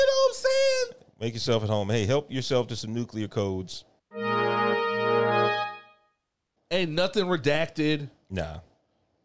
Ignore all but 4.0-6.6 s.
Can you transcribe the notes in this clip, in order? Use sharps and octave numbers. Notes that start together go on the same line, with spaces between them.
A#2 G#3 A#4 D#5
A#2 G#3
D#5 G#5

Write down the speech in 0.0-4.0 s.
what I'm saying? Make yourself at home. Hey, help yourself to some nuclear codes.